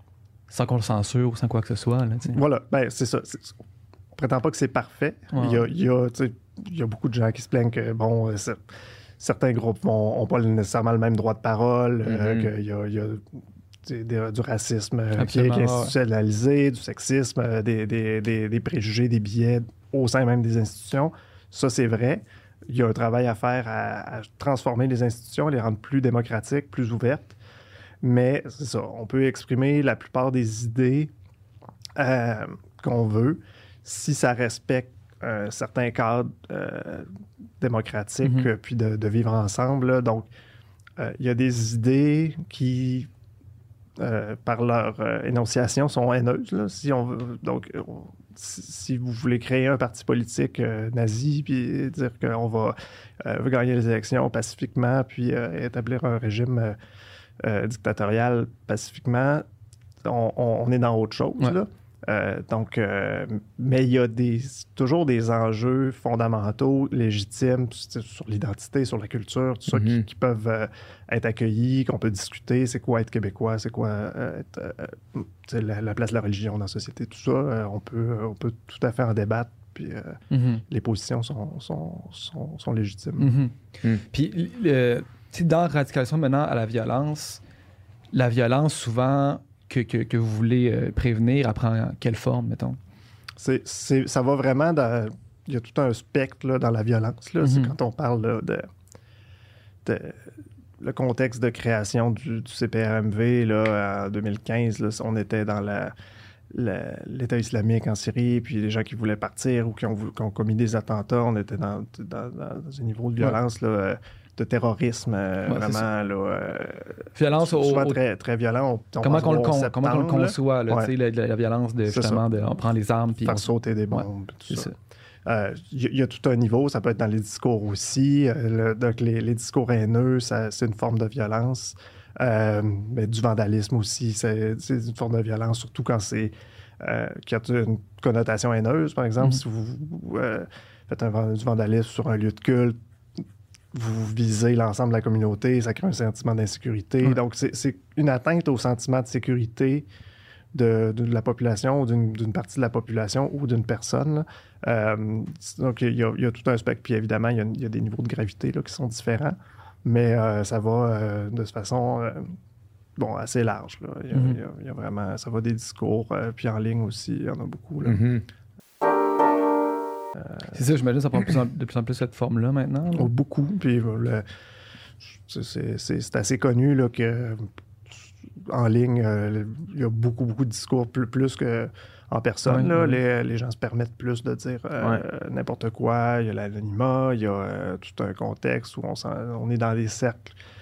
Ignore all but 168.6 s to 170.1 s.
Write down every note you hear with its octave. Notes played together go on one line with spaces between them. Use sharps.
A3 D4 G4 A#4
A3 D4 G4 A#4